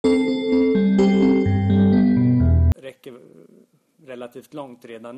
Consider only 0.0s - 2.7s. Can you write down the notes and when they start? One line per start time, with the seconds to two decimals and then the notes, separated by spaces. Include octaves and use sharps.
0.04 C4 A4
0.28 C4
0.52 C4
0.75 G3
0.98 C4 G4
1.22 C4
1.46 G2
1.70 G3
1.93 B3
2.17 B2
2.40 E2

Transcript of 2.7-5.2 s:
räcker relativt långt redan